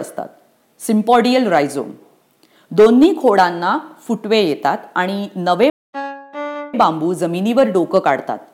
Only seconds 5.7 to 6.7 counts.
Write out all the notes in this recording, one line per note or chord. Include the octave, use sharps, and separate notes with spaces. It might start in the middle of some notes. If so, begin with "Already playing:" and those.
C#4
D4